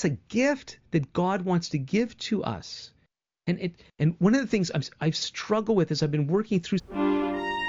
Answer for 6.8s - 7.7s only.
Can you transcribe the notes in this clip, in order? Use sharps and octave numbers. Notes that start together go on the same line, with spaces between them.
G3 D4 F4
A#5